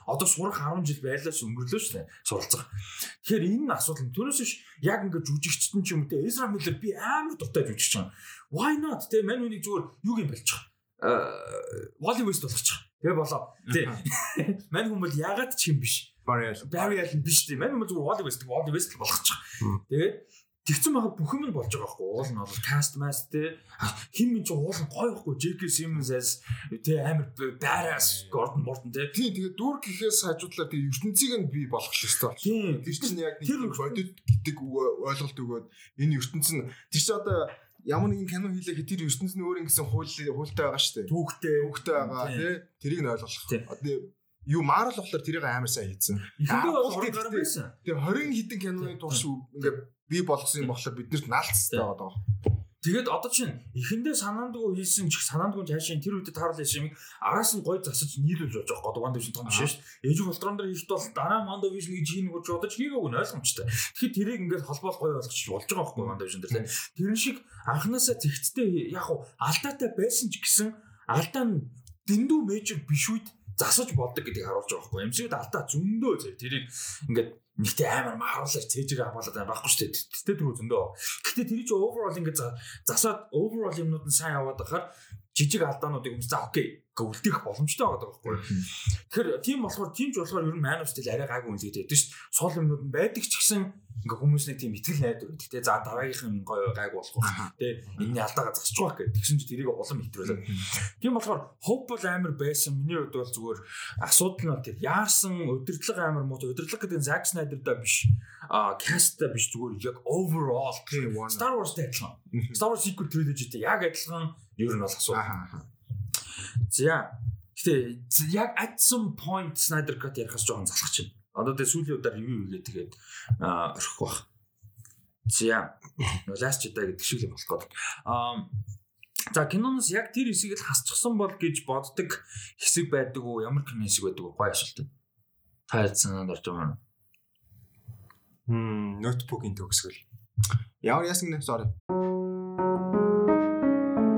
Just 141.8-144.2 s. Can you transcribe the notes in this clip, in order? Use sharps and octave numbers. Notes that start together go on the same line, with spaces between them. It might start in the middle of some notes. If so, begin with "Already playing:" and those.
F#3
F#3
F#3
G#3
D#4
C#4
A3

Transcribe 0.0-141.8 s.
Одоо сурах 10 жил байлаа ш өнгөрлөө шүү дээ. Суралцах. Тэгэхээр энэ асуудал төрөөс биш яг ингээд жүжигчтэн ч юм те Ezra Miller би амар дуртай жүжигч юм Why not? Тэ мань үнийг зүгээр юу юм болчих. Аа Wally West болчих. Тэгээ болоо. Тэ. Мань хүн бол ягаад ч юм биш. Barry Barry Allen биш тийм. Мань хүн зүгээр Wally West, Wally West болгочих. Тэгээд тэгсэн байгаа бүх юм нь болж байгаа байхгүй. Уул нь бол cast mass те хин минь ч уул нь гоё байхгүй. J.K. Simmons as те амар badass Gordon Morton те. Тийм тэгээд дүр гэхээс хажуудлаар тэгээ ертөнцийг нь бий болгох хэрэгтэй болчих. Тийм. Тэр чинь яг нэг бодит гэдэг ойлголт өгөөд энэ ертөнц нь чинь одоо ямар нэгэн кино хийлээ тэр ертөнц нь өөр ингэсэн хууль хуультай байгаа шүү дээ. Түүхтэй. Түүхтэй байгаа тий. Тэрийг нь ойлгох. Одоо юу Marvel болохоор тэрийг амар сайн хийсэн. Ихэндээ бол 20 гаруй байсан. Тэгээ 20 хэдэн киноны турш ингээд би болгосон юм болохоор биднэрт наалцтай байгаа даа. Тэгээд одоо чинь эхэндээ санаандгүй хийсэн ч санаандгүй цаашаа тэр үедээ таарал хийсэн юм араас нь гой засаж нийлүүлж явж байгаа Wanda Vision том биш шүү. Ээж болтрон дээр хийхдээ бол дараа Wanda Vision гэж хийнэ гэж бодож хийгээгүй нь ойлгомжтой. Тэгэхээр тэрийг ингээд холбоол гой болгоч болж байгаа байхгүй Wanda Vision дээр. Тэрэн шиг анханасаа зэгцтэй яг уу алдаатай байсан ч гэсэн алдаа нь дэндүү мэйжер биш үед засаж болдог гэдгийг харуулж байгаа байхгүй. MCU-д алдаа зөндөө зэрэг тэрийг ингээд нэгтэй амар мааруулаач цээжээр хамгаалаад байхгүй шүү дээ. Тэтэй дөрөв зөндөө. Гэтэ тэр чинь overall ингээд засаад overall юмнууд нь сайн яваад байхаар жижиг алдаануудыг өмс за окей үлдэх боломжтой байгаа байхгүй. Тэгэхээр тийм болохоор тийм ч болохоор ер нь Man of Steel арай гайгүй үнэлээд байдаг шүү дээ. Сул юмнууд нь байдаг ч гэсэн ингээ хүмүүс нэг тийм итгэл найдвар байдаг те за дараагийнх нь гоё гайг болох байх те энэний алдаага засчих واخ гэх тэгсэн чи тэрийг улам хэтрүүлээ тийм болохоор хоп бол амар байсан миний хувьд бол зүгээр асуудал нь тэр яарсан өдөртлөг амар муу өдөртлөг гэдэг нь Zack Snyder да биш а cast да биш зүгээр яг overall Star Wars адилхан Star Wars sequel trilogy-тэй яг адилхан ер нь бол асуудал за гэтээ яг at some point Snyder cut ярихаас жоохон залхах чинь Одоо тэгээ сүүлийн удаар ревю хийгээд тэгээд орхих бах. За last Jedi гэдэг шиг юм болох гээд. Аа За киноноос яг тэр хэсгийг л хасчихсан бол гэж боддог хэсэг байдаг уу? Ямар кино хэсэг байдаг уу? Гой. Тайлд санаанд орж байгаа юм. Хм, ноутбукийн төгсгөл. Ямар яасан гэнэ sorry.